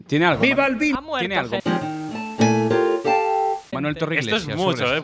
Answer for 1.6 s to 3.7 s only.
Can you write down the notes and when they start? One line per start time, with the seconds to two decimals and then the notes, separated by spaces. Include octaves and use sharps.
1.65 D#3 F3 G3 G#3 C4 C#4
1.81 D#3
2.11 A3 A5
2.38 A#2 A3 E4 A4 C5 G#5
2.70 F4 G4 A4 A#4 C#5
3.04 G4 A4 F5 G5 A5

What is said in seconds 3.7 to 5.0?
Manuel Torre Esto es mucho, ¿eh?